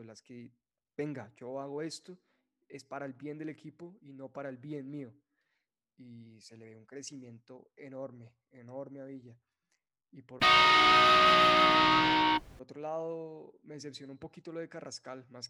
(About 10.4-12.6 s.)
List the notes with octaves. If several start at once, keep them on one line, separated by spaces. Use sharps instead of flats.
D#4 F#4 D#6